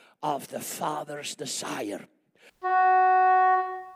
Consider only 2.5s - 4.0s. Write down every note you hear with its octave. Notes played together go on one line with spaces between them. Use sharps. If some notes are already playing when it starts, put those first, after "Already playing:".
F#4